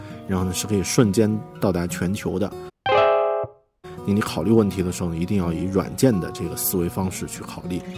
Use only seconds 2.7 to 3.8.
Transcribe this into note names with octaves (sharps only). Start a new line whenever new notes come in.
G#4 C5 D5 E5 G5